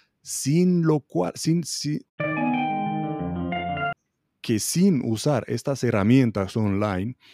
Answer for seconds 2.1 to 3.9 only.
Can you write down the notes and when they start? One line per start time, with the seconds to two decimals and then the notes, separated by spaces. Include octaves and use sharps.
2.20 D#3 D5
2.37 B3 G#5
2.53 D#3 G5
2.70 G#3
2.86 D#3
3.03 D3
3.19 F2
3.36 F3
3.52 F2 F5
3.69 D3
3.77 F5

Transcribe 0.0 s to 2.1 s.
sin lo cual, sin,